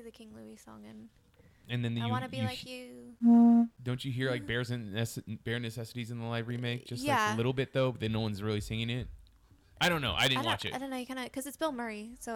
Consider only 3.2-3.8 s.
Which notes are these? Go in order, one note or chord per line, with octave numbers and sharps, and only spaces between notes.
A#3